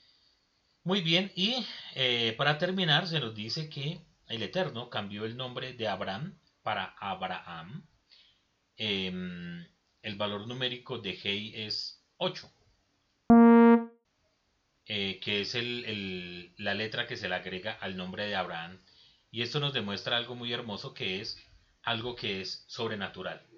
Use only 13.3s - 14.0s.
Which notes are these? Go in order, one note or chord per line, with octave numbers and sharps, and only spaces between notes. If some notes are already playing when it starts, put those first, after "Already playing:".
Already playing: A#3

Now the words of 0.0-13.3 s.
Muy bien, y eh, para terminar se nos dice que el Eterno cambió el nombre de Abraham para Abraham Em, el valor numérico de Hei es 8,